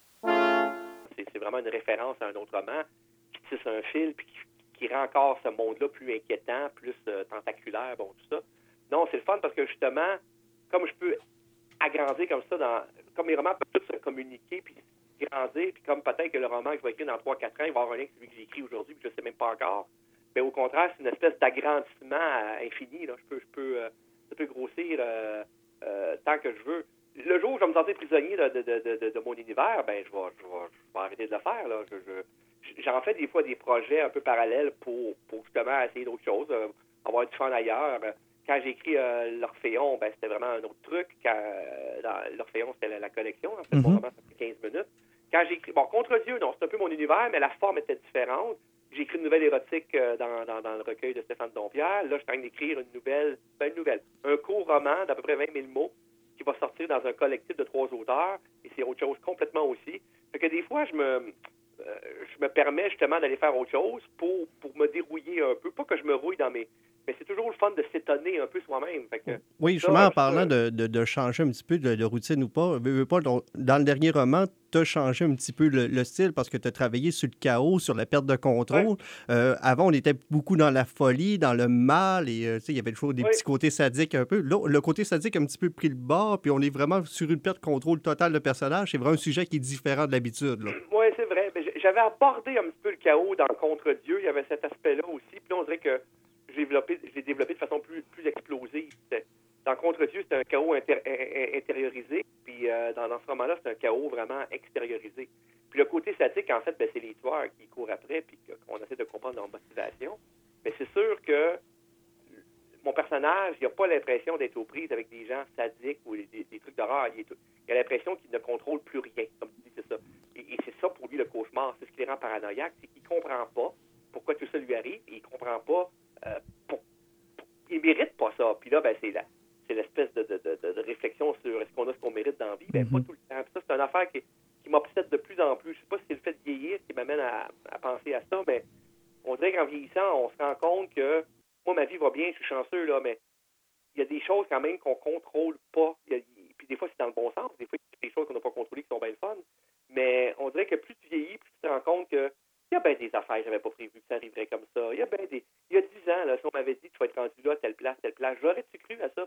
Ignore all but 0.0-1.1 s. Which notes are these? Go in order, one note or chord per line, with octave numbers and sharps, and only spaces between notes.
A3 C#4 F4 G#4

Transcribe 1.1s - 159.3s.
C'est, vraiment une référence à un autre roman qui tisse un fil puis qui, rend encore ce monde-là plus inquiétant, plus euh, tentaculaire, bon, tout ça. Non, c'est le fun parce que justement, comme je peux agrandir comme ça, dans, comme mes romans peuvent tous se communiquer puis grandir, puis comme peut-être que le roman que je vais écrire dans 3-4 ans, il va avoir un lien avec celui que j'ai écrit aujourd'hui, puis je ne sais même pas encore. Mais au contraire, c'est une espèce d'agrandissement euh, infini. Là. Je peux, je peux, euh, je peux grossir euh, tant que je veux. Le jour où je vais me sentir prisonnier de, de, de, de, de mon univers, ben je vais, je, vais, je vais arrêter de le faire. Là. J'en fais des fois des projets un peu parallèles pour, pour justement essayer d'autres choses, avoir du fun ailleurs. Quand j'ai écrit l'Orphéon, ben, c'était vraiment un autre truc. Quand, l'Orphéon, c'était la, la collection. En fait, mon roman, ça fait 15 minutes. Quand j'ai écrit, bon, Contre Dieu, non, c'est un peu mon univers, mais la forme était différente. J'ai écrit une nouvelle érotique euh, dans, dans, le recueil de Stéphane Dompierre. Là, je suis en train d'écrire une nouvelle, ben, une nouvelle, un court roman d'à peu près 20 000 mots qui va sortir dans un collectif de trois auteurs. Et c'est autre chose complètement aussi. Fait que des fois, je me, euh, je me permets justement d'aller faire autre chose pour, pour me dérouiller un peu. Pas que je me rouille dans mes... Mais c'est toujours le fun de s'étonner un peu soi-même. Oui, justement, en parlant de, de- de changer un petit peu de, de routine ou pas, veux, veux pas, dans, le dernier roman, tu as changé un petit peu le, le style parce que tu as travaillé sur le chaos, sur la perte de contrôle. Euh, avant, on était beaucoup dans la folie, dans le mal, et euh, tu sais, il y avait toujours des petits côtés sadiques un peu. Là, le côté sadique a un petit peu pris le bord, puis on est vraiment sur une perte de contrôle totale de personnage. C'est vraiment un sujet qui est différent de l'habitude. Oui, c'est vrai. J'avais abordé un petit peu le chaos dans Contre-Dieu. Il y avait cet aspect-là aussi. Puis là, on dirait que développé, développé de façon plus, plus explosive. Dans Contre-Dieu, c'était un chaos intériorisé. Puis euh, dans, dans ce roman-là, c'est un chaos vraiment extériorisé. Puis le côté statique, en fait, ben, c'est les tueurs qui courent après puis qu'on essaie de comprendre leur motivation. Mais c'est sûr que mon personnage, il n'a pas l'impression d'être aux prises avec des gens sadiques ou des, trucs d'horreur. Il, a l'impression qu'il ne contrôle plus rien. Comme tu dis, c'est ça. Et, c'est ça pour lui le cauchemar. C'est ce qui les rend paranoïaques, c'est qu'il comprend pas pourquoi tout ça lui arrive et il comprend pas. Euh, pour- pour- il mérite pas ça. Puis là, ben, c'est la, c'est l'espèce de, de, de, de réflexion sur est-ce qu'on a ce qu'on mérite dans la vie? Ben, pas tout le temps. Puis ça, c'est une affaire qui, qui m'obsède de plus en plus. Je sais pas si c'est le fait de vieillir qui m'amène à, à penser à ça, mais on dirait qu'en vieillissant, on se rend compte que moi, ma vie va bien, je suis chanceux, là, mais il y a des choses quand même qu'on contrôle pas. Il y a- puis des fois, c'est dans le bon sens. Des fois, il y a des choses qu'on n'a pas contrôlées qui sont bien le fun. Mais on dirait que plus tu vieillis, plus tu te rends compte que il y a bien des affaires j'avais pas prévu que ça arriverait comme ça. Il y a bien des. Il y a dix ans, là, si on m'avait dit tu vas être rendu là, telle place, telle place, j'aurais-tu cru à ça?